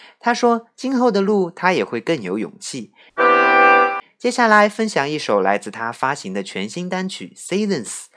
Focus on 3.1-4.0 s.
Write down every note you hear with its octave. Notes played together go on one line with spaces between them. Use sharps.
E3 B3 C4 D4 G4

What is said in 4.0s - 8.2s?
接下来分享一首来自他发行的全新单曲《Seasons》。